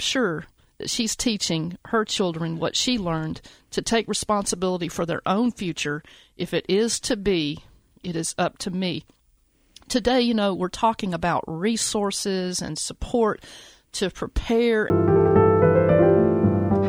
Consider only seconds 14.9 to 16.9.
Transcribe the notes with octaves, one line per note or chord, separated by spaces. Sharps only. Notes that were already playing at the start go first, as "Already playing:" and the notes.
Already playing: G2 E3 F4 G4 A4
E3 G4
A4
G4
G2 A4
E3 B4
C5
E3 D5
F4
G4
A3
G2
G3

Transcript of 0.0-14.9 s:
sure that she's teaching her children what she learned to take responsibility for their own future. If it is to be, it is up to me. Today, you know, we're talking about resources and support to prepare,